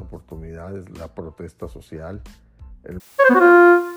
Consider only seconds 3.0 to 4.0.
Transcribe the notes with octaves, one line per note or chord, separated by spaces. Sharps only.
C#5
C5
B3
F#4
F4